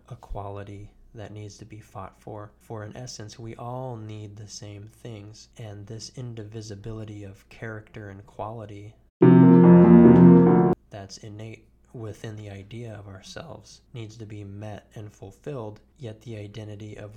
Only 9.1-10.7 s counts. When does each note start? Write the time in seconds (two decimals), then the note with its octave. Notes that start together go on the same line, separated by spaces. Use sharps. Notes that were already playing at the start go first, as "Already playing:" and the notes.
9.21 C3 F3
9.43 A#3
9.64 F2
9.84 F2 A#3
10.05 C3
10.16 F3
10.26 A#3
10.46 D2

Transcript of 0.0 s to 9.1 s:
a quality that needs to be fought for. For in essence, we all need the same things, and this indivisibility of character and quality